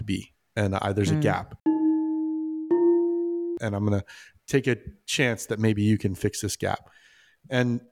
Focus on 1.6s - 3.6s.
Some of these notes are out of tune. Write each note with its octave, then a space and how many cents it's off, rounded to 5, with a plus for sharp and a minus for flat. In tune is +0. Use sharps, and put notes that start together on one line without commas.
D#4 +20
F4 -30